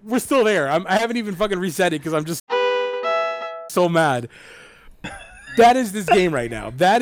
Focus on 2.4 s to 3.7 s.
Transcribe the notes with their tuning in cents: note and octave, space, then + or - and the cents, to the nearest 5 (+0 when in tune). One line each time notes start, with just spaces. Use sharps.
G4 +35 B4 +0
E5 +5 G#5 +30